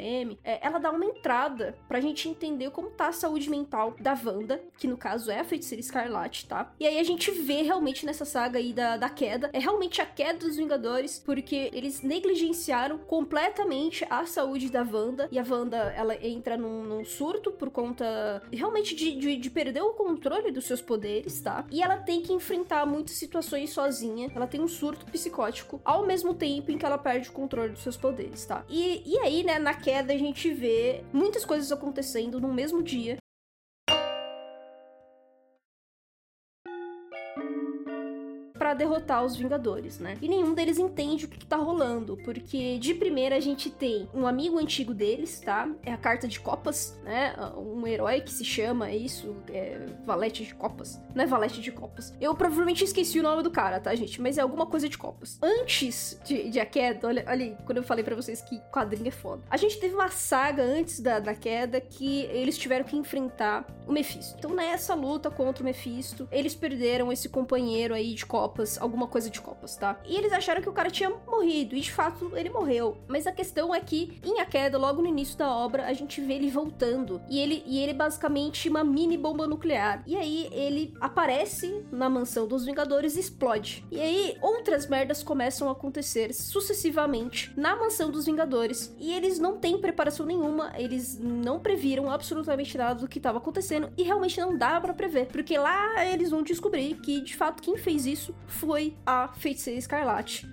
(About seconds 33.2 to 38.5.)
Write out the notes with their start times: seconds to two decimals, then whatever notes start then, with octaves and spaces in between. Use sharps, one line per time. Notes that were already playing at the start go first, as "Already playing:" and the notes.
33.88 C4 D#4 D5 F7
36.66 F4 G#5
37.12 C#5 E5 G5 C#7
37.36 C#4 D4 A4
37.86 C#4 A4 E5